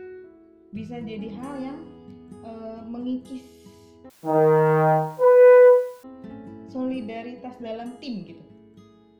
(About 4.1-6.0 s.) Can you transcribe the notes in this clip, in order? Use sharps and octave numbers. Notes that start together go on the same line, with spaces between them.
D#3
B4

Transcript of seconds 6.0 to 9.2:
solidaritas dalam tim gitu